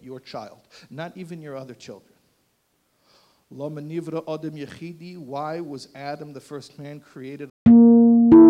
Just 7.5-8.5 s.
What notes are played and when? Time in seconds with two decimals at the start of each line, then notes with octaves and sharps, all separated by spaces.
7.66 A#3
8.32 E4